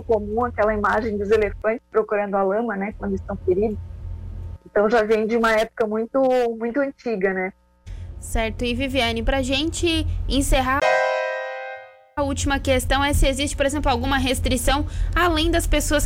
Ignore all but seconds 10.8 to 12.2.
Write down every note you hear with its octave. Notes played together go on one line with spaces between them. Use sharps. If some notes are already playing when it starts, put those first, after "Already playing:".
C5 D#5 E5 F#5 G5 B5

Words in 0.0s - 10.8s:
comum aquela imagem dos elefantes procurando a lama, né, quando estão feridos. Então já vem de uma época muito, muito antiga, né? Certo. E Viviane, para gente encerrar,